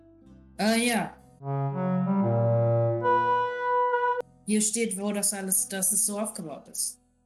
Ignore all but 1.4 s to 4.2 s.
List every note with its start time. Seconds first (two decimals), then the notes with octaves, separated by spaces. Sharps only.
1.41 C#3
1.73 F#3
2.06 G3
2.22 A#2
3.03 B4
3.92 B4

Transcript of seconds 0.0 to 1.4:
Ah ja,